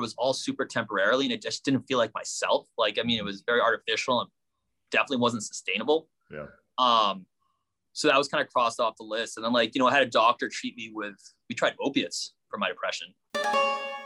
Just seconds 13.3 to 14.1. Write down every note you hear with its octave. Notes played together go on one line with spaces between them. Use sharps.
D5
G#5
C#5